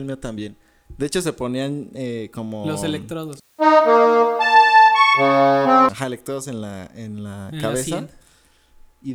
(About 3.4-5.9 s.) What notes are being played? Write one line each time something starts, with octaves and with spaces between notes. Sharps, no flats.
D#4
A#3
A5
C#6
C#3
C4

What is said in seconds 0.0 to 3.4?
mío también. De hecho, se ponían eh, como... Los electrodos.